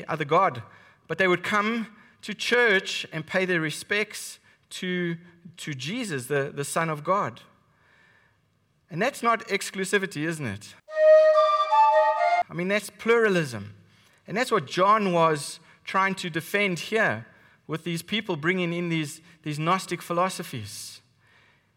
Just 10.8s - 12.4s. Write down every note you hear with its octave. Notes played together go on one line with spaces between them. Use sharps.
D#5
D6
A5
D#5
F5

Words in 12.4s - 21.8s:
I mean, that's pluralism. And that's what John was trying to defend here with these people bringing in these, these Gnostic philosophies.